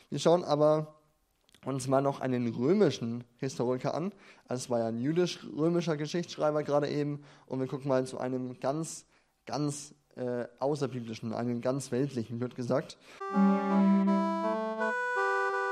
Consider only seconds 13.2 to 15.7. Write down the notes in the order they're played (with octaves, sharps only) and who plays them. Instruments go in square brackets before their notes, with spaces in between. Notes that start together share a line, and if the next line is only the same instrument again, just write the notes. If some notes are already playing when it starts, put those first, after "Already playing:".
Already playing: [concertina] G4
[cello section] G3 [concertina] C#4
[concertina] E4
E4
A3
B4
G4
B4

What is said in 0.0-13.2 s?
Wir schauen aber und zwar noch einen römischen Historiker an. Also es war ja ein jüdisch-römischer Geschichtsschreiber gerade eben. Und wir gucken mal zu einem ganz, ganz äh, außerbiblischen, einen ganz weltlichen, wird gesagt.